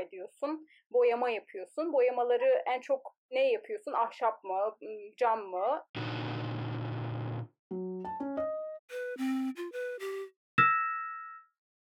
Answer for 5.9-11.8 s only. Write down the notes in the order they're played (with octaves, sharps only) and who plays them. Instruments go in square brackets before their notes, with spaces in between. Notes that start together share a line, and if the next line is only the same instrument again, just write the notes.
[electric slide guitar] A#2 D3 D#4 F#4
[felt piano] F#3
A5
C#4
D#5
[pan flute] B4
C4
F4
B4
G4
[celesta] E6 F6 G#6 A#6 B6 E7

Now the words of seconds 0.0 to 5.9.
ediyorsun, boyama yapıyorsun. Boyamaları en çok ne yapıyorsun? Ahşap mı, cam mı?